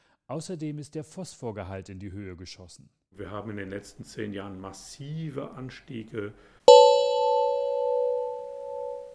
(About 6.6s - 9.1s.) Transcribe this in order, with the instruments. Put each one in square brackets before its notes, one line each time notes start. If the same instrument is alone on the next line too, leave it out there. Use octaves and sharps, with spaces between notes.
[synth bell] B4 C#5 A5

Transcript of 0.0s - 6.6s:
Außerdem ist der Phosphorgehalt in die Höhe geschossen. Wir haben in den letzten zehn Jahren massive Anstiege